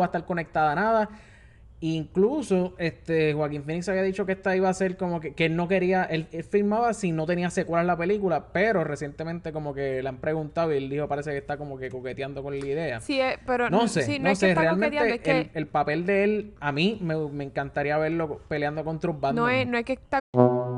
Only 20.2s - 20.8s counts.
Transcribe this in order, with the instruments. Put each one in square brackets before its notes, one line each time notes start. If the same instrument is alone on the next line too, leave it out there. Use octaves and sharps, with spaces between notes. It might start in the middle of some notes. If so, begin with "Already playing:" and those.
[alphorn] B2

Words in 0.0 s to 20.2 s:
va a estar conectada a nada. Incluso, este, Joaquín Phoenix había dicho que esta iba a ser como que, que él no quería, él, él filmaba si no tenía secuela en la película, pero recientemente como que le han preguntado y él dijo parece que está como que coqueteando con la idea. Sí, eh, pero no sé, sí, no, es que sé, está realmente es que el, el papel de él, a mí me, me encantaría verlo peleando contra un Batman. no es, no es que está